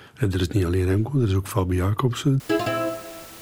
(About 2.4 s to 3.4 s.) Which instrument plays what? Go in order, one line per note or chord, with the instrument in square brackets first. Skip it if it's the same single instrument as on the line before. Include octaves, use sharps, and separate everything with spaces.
[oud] E4 G#4
F4
C4 E4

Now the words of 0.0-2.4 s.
En er is niet alleen Remco, er is ook Fabi Jacobsen.